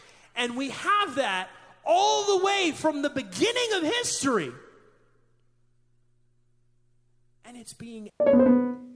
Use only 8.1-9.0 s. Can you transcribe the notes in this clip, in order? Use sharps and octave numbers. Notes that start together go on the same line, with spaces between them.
D5
C#5
B3
C5
B3